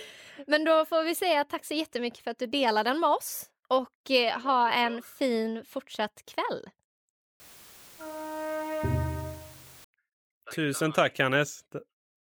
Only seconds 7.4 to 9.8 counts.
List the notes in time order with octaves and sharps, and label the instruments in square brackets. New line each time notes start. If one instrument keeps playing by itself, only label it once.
[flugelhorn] D#4 [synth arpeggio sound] F6
[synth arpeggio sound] E2 A2 C3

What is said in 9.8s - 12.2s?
Tusen tack Hannes.